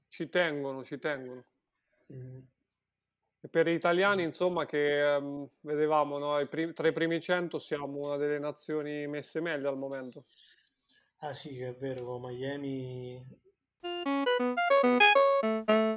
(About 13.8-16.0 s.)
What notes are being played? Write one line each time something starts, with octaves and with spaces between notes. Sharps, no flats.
F4
C#4
B4
B3
F5
C#5
B3
G#5
C#5
A3
A3